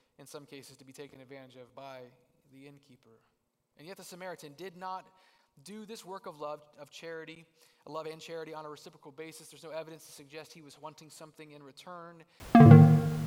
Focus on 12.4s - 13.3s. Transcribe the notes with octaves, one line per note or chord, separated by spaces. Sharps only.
A#3
D3
A2
D#3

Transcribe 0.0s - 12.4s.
in some cases, to be taken advantage of by the innkeeper. And yet the Samaritan did not do this work of love, of charity, love and charity on a reciprocal basis. There's no evidence to suggest he was wanting something in return.